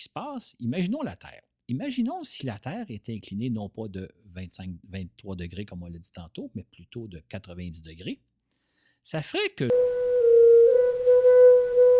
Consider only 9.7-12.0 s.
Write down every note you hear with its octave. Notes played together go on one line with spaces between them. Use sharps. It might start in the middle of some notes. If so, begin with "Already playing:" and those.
Already playing: B4
A#4
C5
B4
B4
B4
B4